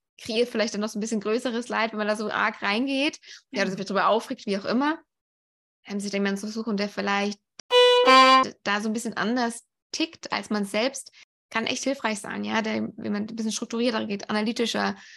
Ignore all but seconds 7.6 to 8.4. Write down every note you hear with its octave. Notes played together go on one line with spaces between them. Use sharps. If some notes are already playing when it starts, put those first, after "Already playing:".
B4
C4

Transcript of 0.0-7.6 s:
kreiert vielleicht dann noch so ein bisschen größeres Leid, wenn man da so arg reingeht, ja, oder sich darüber aufregt, wie auch immer. Ähm, sich jemanden zu suchen, der vielleicht